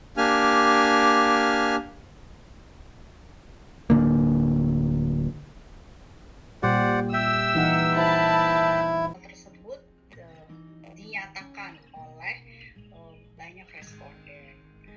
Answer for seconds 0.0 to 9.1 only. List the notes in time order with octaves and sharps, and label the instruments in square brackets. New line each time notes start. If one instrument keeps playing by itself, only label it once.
[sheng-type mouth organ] A#3 D4 G4 G#5 F6
[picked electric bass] D1 C2 D3 A#3
[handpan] A#2 G3 G4 [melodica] C5 D5 F#5
[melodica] E5 G5 [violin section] E6
[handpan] E3 D#4 F#5
[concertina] E4 [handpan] C5 [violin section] A5 B5